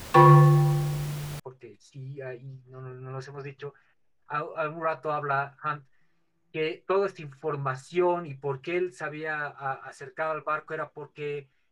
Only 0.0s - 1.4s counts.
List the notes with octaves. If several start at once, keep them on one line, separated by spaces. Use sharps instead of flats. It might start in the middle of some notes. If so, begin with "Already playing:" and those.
D3 F4 B4 G5 C#6